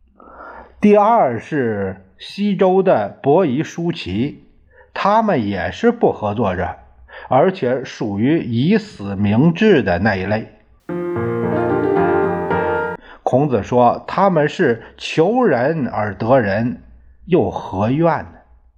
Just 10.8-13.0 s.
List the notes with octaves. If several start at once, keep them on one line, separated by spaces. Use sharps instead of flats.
F3
A#2
F2
D#4
F4
D3 G4
G4
F2 F4
G4
F2
F2 A#4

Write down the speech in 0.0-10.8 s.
第二是。”西周的伯夷、叔齐，他们也是不合作者，而且属于以死明志的那一类。